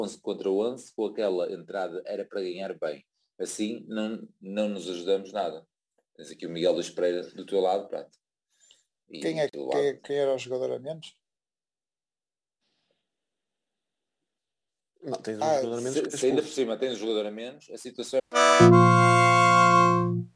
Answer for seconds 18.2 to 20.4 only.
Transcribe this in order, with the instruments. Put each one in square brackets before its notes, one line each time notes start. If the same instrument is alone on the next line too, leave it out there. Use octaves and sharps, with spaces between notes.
[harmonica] B3 E4 D5
[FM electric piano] A#2 F3 F4
[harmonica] C5 F5 C#6